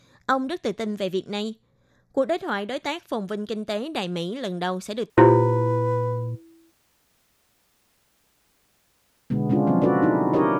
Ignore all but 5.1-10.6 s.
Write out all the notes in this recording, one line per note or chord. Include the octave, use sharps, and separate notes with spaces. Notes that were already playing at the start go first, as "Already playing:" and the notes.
A#2 E4 F4 G4 B4 C5
B2 D3 G#3 B3
C#3 G#3 C#4 D4 F4
F3 F#3 C4
F4 F#4 A4 B4 D5
D#4 E4
D4 E4 G4 A#4 C#5 D#5